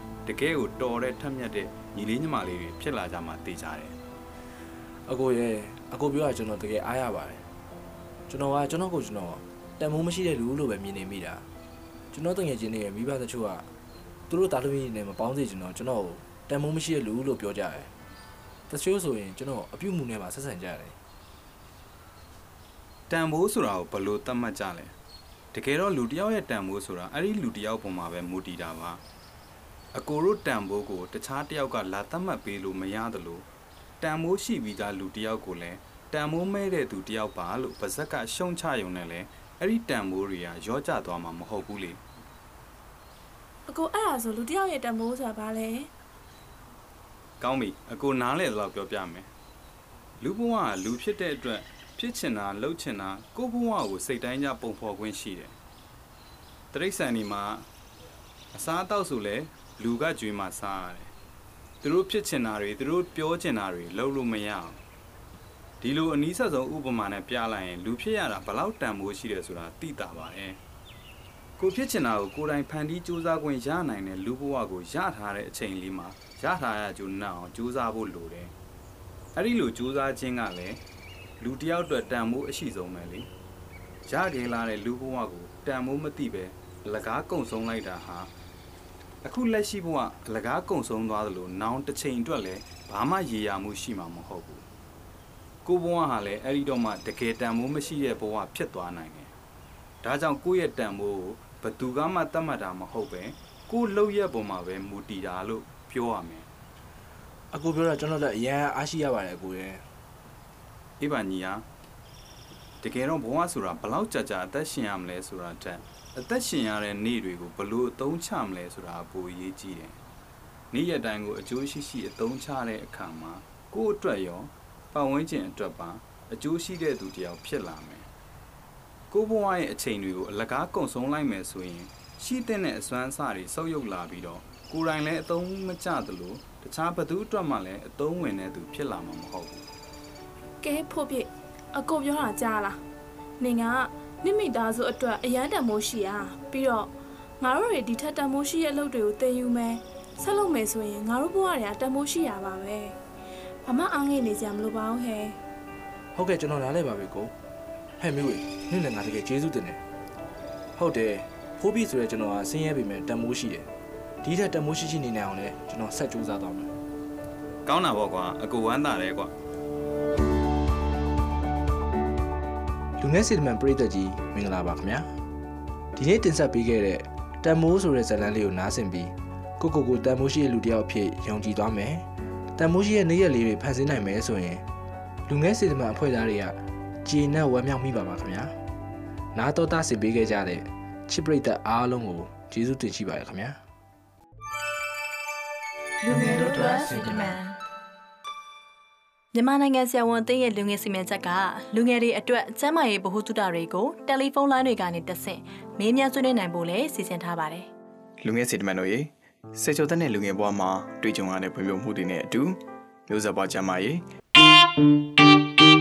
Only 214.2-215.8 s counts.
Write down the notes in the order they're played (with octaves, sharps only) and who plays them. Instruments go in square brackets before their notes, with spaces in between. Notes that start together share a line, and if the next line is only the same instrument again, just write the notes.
[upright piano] D#3 [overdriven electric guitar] F4
[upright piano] D3
[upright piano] D3 [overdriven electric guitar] G4
[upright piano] D#3 [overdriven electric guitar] G4